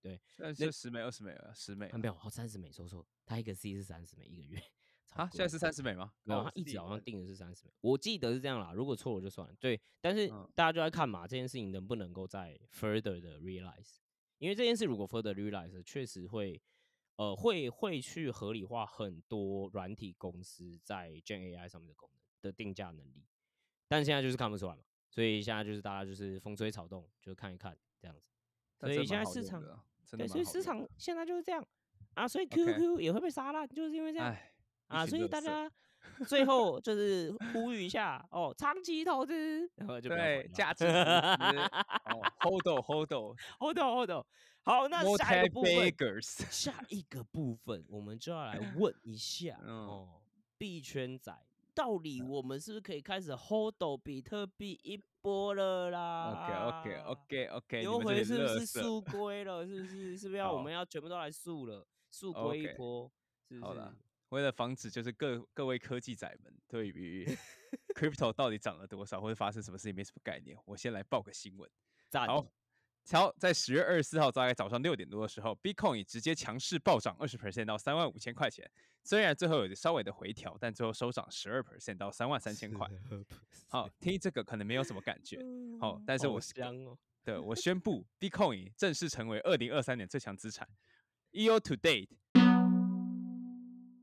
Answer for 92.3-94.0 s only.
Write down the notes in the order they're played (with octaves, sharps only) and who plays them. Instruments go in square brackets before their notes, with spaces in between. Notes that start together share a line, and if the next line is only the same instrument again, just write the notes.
[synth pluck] F#3 B3